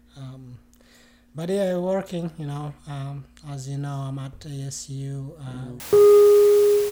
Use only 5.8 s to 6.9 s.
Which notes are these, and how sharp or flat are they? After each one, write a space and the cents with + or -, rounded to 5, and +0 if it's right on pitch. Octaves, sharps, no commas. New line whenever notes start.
G#4 -15